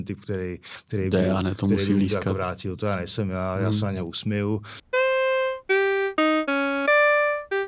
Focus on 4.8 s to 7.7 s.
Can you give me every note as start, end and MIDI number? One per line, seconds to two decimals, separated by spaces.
4.94 5.54 72
5.70 6.08 67
6.18 6.40 63
6.48 6.86 61
6.88 7.41 74
7.51 7.63 67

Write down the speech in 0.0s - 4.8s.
typ, který, který by, ne, to který by jako vrátil, to já nejsem, já, já se na něho usměju